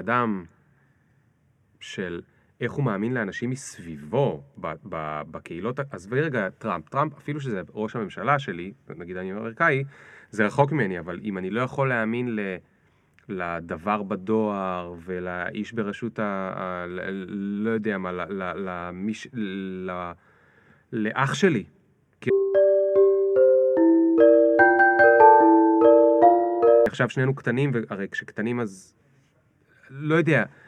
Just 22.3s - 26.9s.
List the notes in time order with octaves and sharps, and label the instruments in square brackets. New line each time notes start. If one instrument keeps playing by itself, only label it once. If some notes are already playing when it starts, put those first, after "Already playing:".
Already playing: [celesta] G4
D5
G4
C5
E4
A#4 D5
F4 G5 G6
G5 G6
A#4 D5 G5 G6
A4 A5
E4
A#4 D5
F4 F5
A#4 D5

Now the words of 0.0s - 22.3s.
אדם, של איך הוא מאמין לאנשים מסביבו ב- ב- בקהילות, עזבי רגע טראמפ, טראמפ אפילו שזה ראש הממשלה שלי, נגיד אני אמריקאי, זה רחוק ממני, אבל אם אני לא יכול להאמין ל... לדבר בדואר ולאיש ברשות ה... ה... ל- לא יודע מה, ל... ל... למיש... ל... לאח שלי, כי